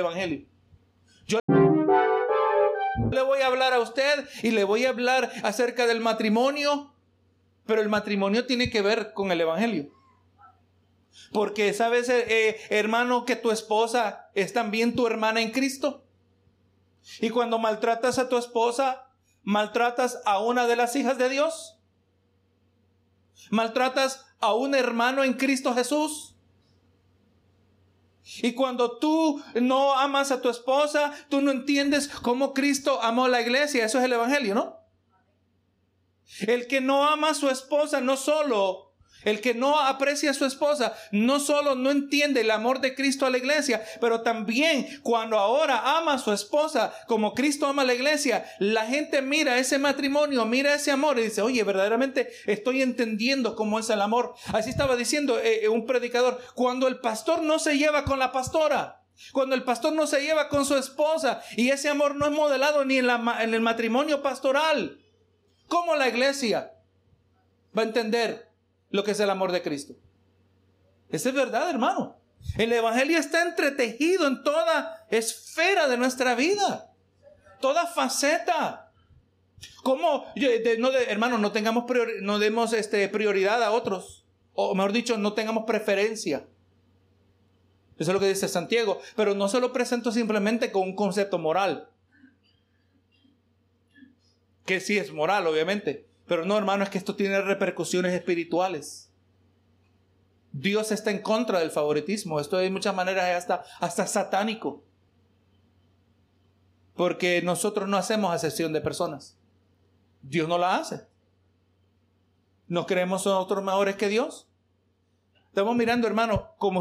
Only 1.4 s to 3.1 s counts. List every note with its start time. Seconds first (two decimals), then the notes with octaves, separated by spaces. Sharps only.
1.48 D3 E3 G3 C#4 F4 G4
1.69 D#4
1.87 G4 A4 B4 F#5
2.28 G#4 A4 C5 D5 G#5
2.75 G5
2.95 A1 D#2 A2